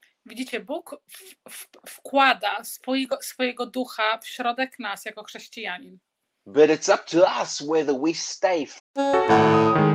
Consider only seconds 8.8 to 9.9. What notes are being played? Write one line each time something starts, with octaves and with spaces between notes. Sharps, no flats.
C#4
F#4 A4
G#1 A2 F#5
D#6
D#3 G#3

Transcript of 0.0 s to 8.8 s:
Widzicie, Bóg w, w, wkłada swojego, swojego ducha w środek nas jako chrześcijanin, But it's up to us whether we stay